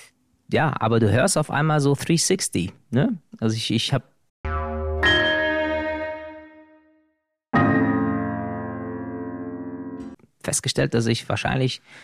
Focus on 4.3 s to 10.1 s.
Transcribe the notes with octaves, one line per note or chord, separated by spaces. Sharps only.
D#2
D#4 G#6 A#6 G7
F2 A2 C#3 F5 D#6 A#6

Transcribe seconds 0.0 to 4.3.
ja, aber du hörst auf einmal so 360. Ne? Also ich, ich habe